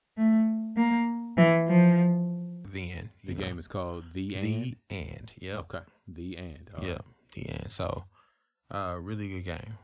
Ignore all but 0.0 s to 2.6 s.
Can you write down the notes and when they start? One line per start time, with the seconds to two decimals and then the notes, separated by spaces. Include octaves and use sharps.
0.17 A3
0.77 A#3
1.37 E3
1.68 F3